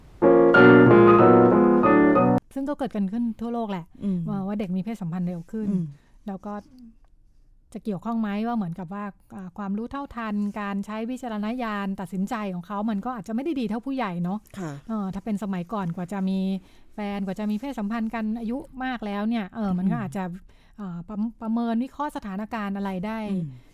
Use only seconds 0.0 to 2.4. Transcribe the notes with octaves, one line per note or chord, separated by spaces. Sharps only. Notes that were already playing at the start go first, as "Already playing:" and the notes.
F3 A#3 C#4
B2 F#3 A#3 D4 F6
A#2 F3 G#3
D#6
A#2 F#3 B3 D#4 E6
F3 G#3 B3
A2 F#3 A3 D4 D#6
B2 F#3 B3 D4 D#6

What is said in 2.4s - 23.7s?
ซึ่งก็เกิดกันขึ้นทั่วโลกแหละอืมว่าว่าเด็กมีเพศสัมพันธ์เร็วขึ้นอืมแล้วก็จะเกี่ยวข้องไหมว่าเหมือนกับว่าอ่าความรู้เท่าทัน การใช้วิจารณญาณตัดสินใจของเขา มันก็อาจจะไม่ได้ดีเท่าผู้ใหญ่เนาะค่ะเออถ้าเป็นสมัยก่อนกว่าจะมีแฟนกว่าจะมีเพศสัมพันธ์กันอายุมากแล้วเนี่ยเออมันก็อาจจะอ่าประประเมินวิเคราะห์สถานการณ์อะไรได้อืม